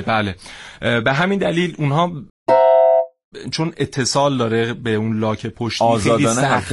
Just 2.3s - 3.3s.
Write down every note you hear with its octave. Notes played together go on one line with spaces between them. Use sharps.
C5 E5 F#5 A#5